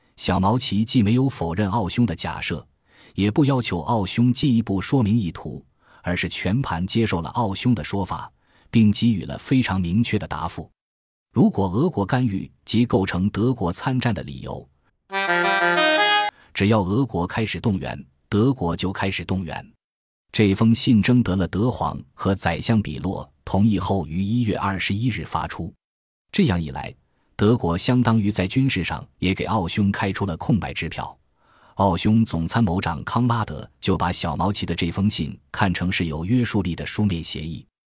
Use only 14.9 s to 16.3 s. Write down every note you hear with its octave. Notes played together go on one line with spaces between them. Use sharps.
G3
F3
G3
F3
D#4
G#4